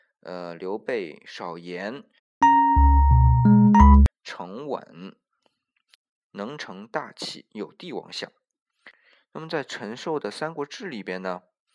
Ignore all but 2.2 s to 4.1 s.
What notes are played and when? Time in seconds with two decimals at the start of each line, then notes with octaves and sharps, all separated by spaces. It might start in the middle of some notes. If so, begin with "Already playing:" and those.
2.42 C#4 A#5
2.76 C#2
3.11 B2
3.45 G#3
3.75 A#5
3.80 C#2 B5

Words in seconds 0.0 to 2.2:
呃，刘备少言、